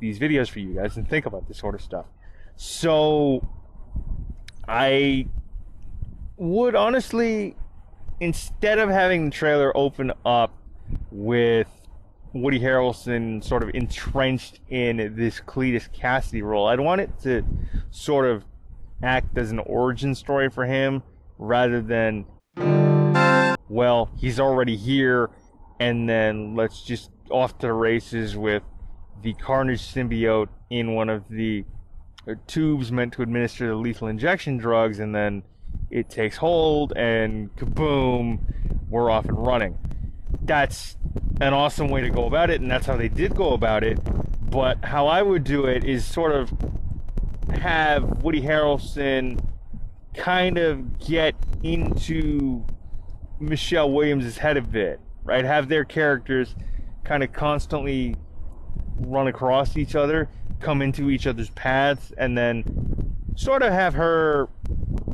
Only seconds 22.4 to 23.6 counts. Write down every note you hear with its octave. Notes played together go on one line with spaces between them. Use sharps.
D3 D#3 F3 G3
C4 C5 F5 A5